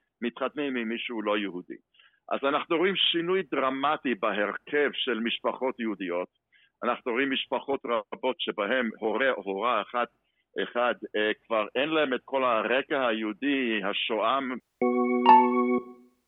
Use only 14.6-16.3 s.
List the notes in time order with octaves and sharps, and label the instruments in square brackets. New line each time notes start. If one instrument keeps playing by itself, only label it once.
[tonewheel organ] B3 F#4 C#6
[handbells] A5 A#5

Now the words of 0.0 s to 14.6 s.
מתחתנים עם מישהו לא יהודי. אז אנחנו רואים שינוי דרמטי בהרכב של משפחות יהודיות. אנחנו רואים משפחות רבות שבהן הורה או הורה אחת אחד, אה, כבר אין להם את כל הרקע היהודי, השואה